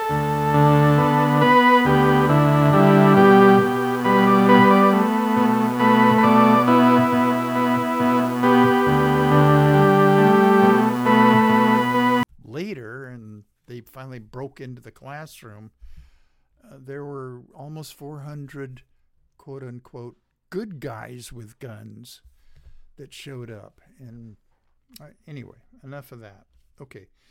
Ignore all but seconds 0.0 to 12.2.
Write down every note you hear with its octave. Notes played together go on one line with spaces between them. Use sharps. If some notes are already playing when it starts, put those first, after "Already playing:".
Already playing: A4
D2
D3
B3
B3 B4
D2 G4
D3 E4
G3 E4
B2 G4
B2
G3 B4
D5
B3 B4
D5
A3
B2
A3 B4
B4
B2 D5
B3 E4
B2
B3
B2
B3 G4
D2
D3
G3
A3
B2
A3 B4
B2
B3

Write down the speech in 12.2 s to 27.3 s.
later, and they finally broke into the classroom. Uh, there were almost 400 quote unquote good guys with guns that showed up. And anyway, enough of that. Okay,